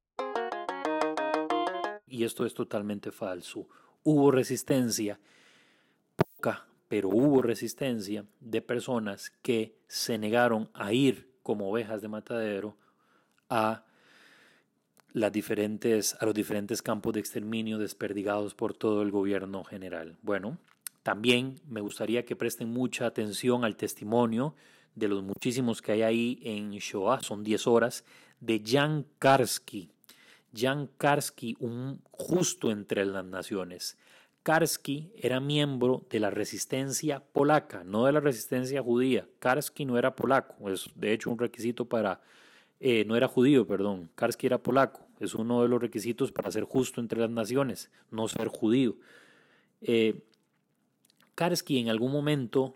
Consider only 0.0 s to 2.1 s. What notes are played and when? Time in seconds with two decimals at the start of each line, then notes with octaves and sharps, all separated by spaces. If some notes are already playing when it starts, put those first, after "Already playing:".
0.19 C4 G#4
0.35 A#3 F#4
0.52 G#3 F4
0.69 F#3 C#4
0.85 D#3 D#4
1.01 D#3
1.17 C#3 D#4
1.34 D#3
1.50 D#3 F4
1.67 F#3
1.73 F4
1.84 G#3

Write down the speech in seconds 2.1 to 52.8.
y esto es totalmente falso. Hubo resistencia, poca, pero hubo resistencia de personas que se negaron a ir como ovejas de matadero a las diferentes, a los diferentes campos de exterminio desperdigados por todo el gobierno general. Bueno, también me gustaría que presten mucha atención al testimonio de los muchísimos que hay ahí en Shoah, son 10 horas, de Jan Karski. Jan Karski, un justo entre las naciones. Karski era miembro de la resistencia polaca, no de la resistencia judía. Karski no era polaco, es de hecho un requisito para... Eh, no era judío, perdón. Karski era polaco. Es uno de los requisitos para ser justo entre las naciones, no ser judío. Eh, Karski en algún momento